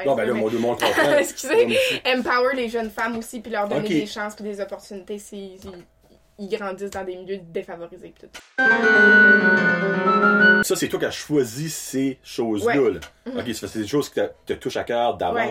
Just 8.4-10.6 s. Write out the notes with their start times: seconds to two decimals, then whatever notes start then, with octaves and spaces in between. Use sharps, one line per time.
8.58 C4 G6
8.65 A3
8.71 A#3
8.83 A3 F#6
8.95 G#3
9.08 G#3
9.24 G3
9.40 F#3
9.57 F3
9.69 F3
9.81 G3
9.94 F#3
10.06 G#3 E6
10.22 G#3 F6
10.39 F#3 F#6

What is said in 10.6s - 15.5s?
Ça, c'est toi qui as choisi ces choses-là. Ouais. là. Ok, c'est des choses qui te, te touchent à cœur Ouais, d'avance.